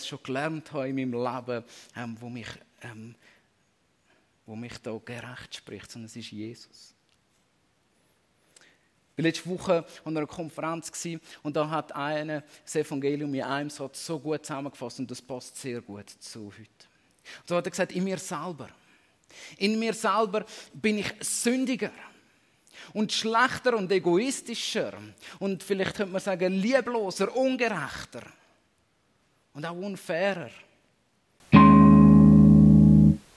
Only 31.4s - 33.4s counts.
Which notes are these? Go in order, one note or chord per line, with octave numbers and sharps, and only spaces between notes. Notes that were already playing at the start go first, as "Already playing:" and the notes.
D#2 G#3 C#4 C6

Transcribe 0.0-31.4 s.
schon gelernt habe in meinem Leben, ähm, wo mich ähm, wo mich da gerecht spricht, sondern es ist Jesus. War letzte Woche an einer Konferenz und da hat einer das Evangelium in einem Satz so gut zusammengefasst und das passt sehr gut zu heute. Und so hat er gesagt, in mir selber, in mir selber bin ich sündiger und schlechter und egoistischer und vielleicht könnte man sagen liebloser, ungerechter und auch unfairer